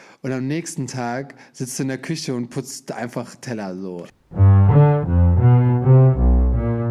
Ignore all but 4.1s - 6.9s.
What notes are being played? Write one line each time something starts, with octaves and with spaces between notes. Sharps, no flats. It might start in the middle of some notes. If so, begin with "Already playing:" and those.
G2
D3
F2
B2
C3
B1
A#2